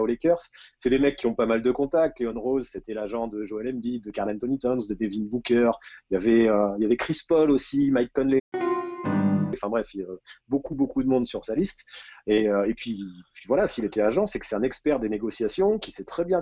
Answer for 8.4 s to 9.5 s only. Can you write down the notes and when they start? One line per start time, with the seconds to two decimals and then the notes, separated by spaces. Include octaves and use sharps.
8.54 F#4
8.61 F4
9.04 G#2 D#3 G3 B3 D4